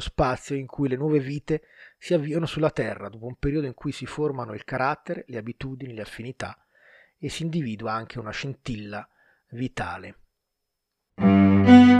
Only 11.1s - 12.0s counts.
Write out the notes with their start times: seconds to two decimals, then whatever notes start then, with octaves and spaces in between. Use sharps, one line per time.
11.20 G2
11.67 B3